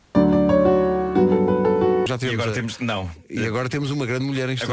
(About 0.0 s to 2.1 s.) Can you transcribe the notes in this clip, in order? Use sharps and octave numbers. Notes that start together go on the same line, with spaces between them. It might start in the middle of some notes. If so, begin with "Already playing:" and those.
D2 D3 F#3 D5
D5
C#5
F#4
G2 F#3 B3 F#4
A4
B4
A4
F#4